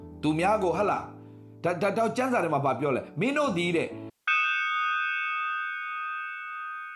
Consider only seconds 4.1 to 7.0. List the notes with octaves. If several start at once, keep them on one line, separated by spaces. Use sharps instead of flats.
D#6 F#6 G6 C#7 D#7 E7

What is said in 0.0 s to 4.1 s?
သူများကိုဟလာဒါဒါတော့ကျမ်းစာထဲမှာဗာပြောလဲမင်းတို့ဒီတဲ့